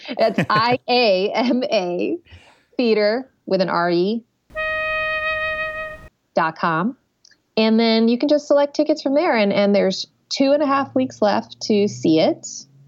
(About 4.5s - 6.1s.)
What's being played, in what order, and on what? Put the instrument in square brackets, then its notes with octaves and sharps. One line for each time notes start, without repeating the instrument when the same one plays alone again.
[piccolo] D#5